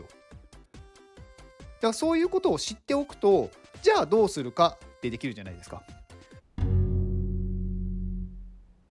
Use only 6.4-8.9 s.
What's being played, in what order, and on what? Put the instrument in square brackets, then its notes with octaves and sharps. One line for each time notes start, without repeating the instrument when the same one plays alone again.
[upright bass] F1 F#2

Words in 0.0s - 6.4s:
だからそういうことを知っておくとじゃあどうするかってできるじゃないですか。